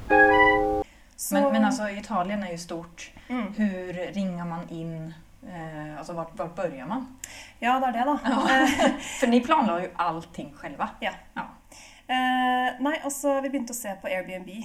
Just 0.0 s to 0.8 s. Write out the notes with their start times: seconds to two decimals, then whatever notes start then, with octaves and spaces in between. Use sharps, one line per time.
0.10 D#4 G#4 C5 G5 G#5
0.31 B5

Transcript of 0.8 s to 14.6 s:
Så, Men, men altså, Italien er jo stort. mm. ringer ringar man inn Eh, altså, hvor, vart börjar man? Ja, det er det, da. Ja. For dere ni planlade ju allting selv? Ja. ja. Eh, nei, altså vi begynte å se på Airbnb,